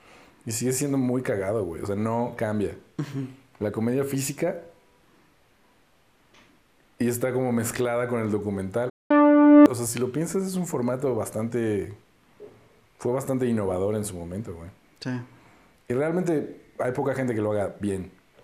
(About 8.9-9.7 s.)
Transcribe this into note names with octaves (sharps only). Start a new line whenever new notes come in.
D4